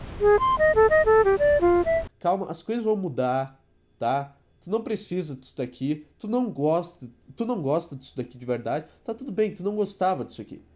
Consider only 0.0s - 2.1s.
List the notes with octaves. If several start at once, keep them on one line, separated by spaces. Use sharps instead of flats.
G#4
C6
D#5
A4
D#5
A4
G4
D5
F4
E5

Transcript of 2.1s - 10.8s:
Calma, as coisas vão mudar, tá? Tu não precisa disso daqui, tu não gosta, tu não gosta disso daqui de verdade, tá tudo bem, tu não gostava disso aqui.